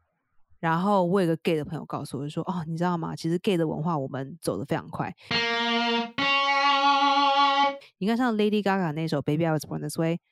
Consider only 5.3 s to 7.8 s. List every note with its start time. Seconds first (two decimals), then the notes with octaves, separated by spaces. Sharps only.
5.31 A#3
6.19 C#4